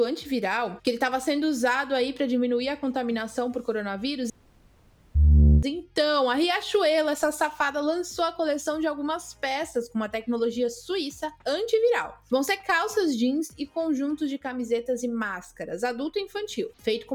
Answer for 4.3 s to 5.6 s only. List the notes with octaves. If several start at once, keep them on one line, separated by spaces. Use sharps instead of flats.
D2